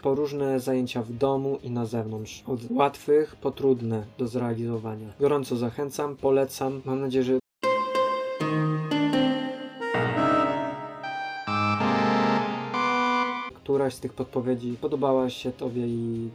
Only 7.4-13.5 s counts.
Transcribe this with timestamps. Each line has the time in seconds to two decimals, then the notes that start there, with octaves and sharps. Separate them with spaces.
7.63 C5
7.95 C5
8.41 D#3
8.91 D4
9.13 C4
9.81 A#4 A#5
9.94 B1 G#2
10.16 C#2 D4 D#4 E5
11.03 G5
11.47 G#2 D6 E6
11.80 C3 G#3 A#3 A4
12.74 B3 C6 D6